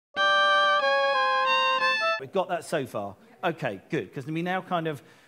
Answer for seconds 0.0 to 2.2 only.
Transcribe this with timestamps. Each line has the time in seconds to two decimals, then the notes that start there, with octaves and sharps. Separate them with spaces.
0.17 D5 G5
0.82 C#5 G#5
1.14 C5
1.47 A#5
1.80 C5 A5
2.02 E5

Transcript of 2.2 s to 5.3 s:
We've got that so far? Okay, good, because we now kind of,